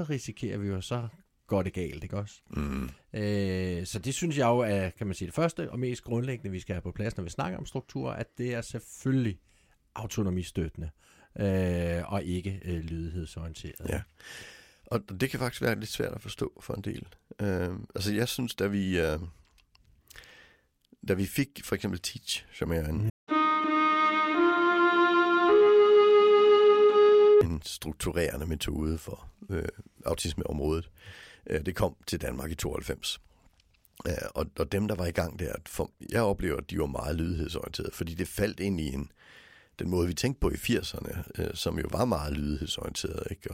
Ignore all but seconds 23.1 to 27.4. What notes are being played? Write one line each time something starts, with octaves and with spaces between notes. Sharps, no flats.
D#4
D#4
F4
G#4
G#4